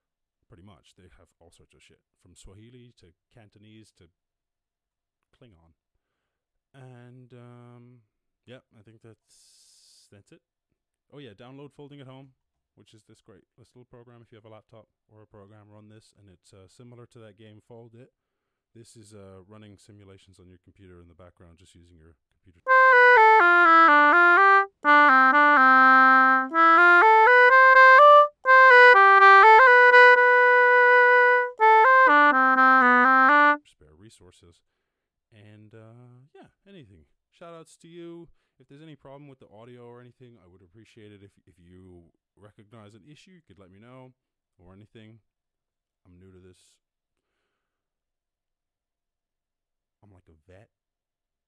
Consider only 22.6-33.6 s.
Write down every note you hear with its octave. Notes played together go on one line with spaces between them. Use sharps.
C5
B4
A4
F4
E4
D4
F4
G4
D4
C4
D4
C4
E4
F4
A4
B4
C5
C5
D5
C5
B4
G4
G4
A4
C5
B4
B4
B4
A4
C5
D4
C4
C4
B3
C4
D4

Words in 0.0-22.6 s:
pretty much. They have all sorts of shit from Swahili to Cantonese to Klingon, and um, yeah, I think that's that's it. Oh yeah, download Folding at Home, which is this great this little program. If you have a laptop or a program, run this, and it's uh, similar to that game Foldit. This is uh, running simulations on your computer in the background, just using your computer